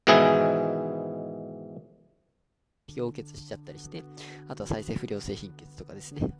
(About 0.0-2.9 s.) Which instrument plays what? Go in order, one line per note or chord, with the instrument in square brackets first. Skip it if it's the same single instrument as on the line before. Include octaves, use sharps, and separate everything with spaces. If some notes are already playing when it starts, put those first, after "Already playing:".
[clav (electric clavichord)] G#2 B2 D#3 E3 E4 G#4